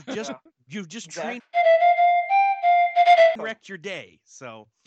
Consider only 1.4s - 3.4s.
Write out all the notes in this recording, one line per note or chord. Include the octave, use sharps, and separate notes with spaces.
F5
E5
F5
F5
G5
F5
F5
F5
E5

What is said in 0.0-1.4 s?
you've just you've just exactly.